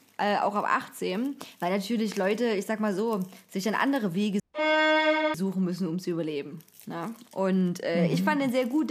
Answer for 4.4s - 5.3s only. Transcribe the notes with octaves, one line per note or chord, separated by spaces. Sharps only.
D#4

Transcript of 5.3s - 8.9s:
suchen müssen, um zu überleben. Ne? Und äh, ich fand den sehr gut.